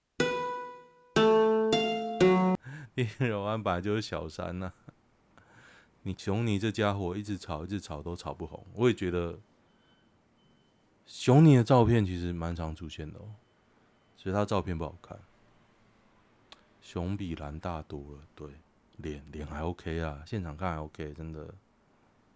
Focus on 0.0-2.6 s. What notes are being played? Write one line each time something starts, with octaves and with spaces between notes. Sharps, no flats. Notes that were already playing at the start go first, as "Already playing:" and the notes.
B4
A3
F5
F#3